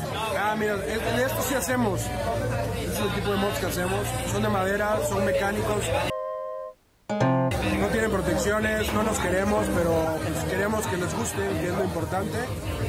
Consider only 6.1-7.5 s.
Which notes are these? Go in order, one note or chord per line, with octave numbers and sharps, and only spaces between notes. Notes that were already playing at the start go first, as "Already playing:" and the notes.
Already playing: C5 D#5 C6
G#3
C3 F3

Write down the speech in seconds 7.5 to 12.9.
no tienen protecciones, no nos queremos, pero pues queremos que les guste, que es lo importante.